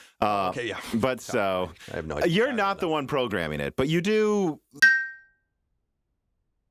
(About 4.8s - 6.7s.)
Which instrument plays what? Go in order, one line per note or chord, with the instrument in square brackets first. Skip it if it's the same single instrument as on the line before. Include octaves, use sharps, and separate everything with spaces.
[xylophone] G6 A#6